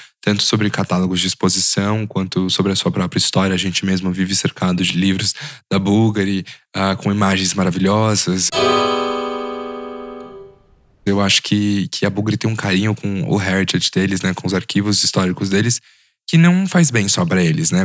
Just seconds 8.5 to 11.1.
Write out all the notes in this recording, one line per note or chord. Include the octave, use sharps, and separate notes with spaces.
G3 G#3 B3 E4 E5